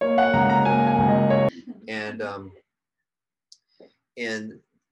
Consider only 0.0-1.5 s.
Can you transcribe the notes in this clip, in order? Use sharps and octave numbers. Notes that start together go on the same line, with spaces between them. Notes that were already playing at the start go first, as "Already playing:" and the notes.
A#3 C#5
F#5
C#2 A#5
A#5
A#3 G#5
G#5
C#2
D#5
C#5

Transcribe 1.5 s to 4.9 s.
and um, and